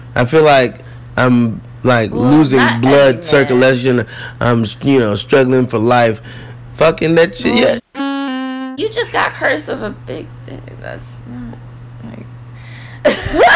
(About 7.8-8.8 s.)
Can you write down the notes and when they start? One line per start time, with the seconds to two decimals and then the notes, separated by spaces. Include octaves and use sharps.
7.95 C#4
8.28 C4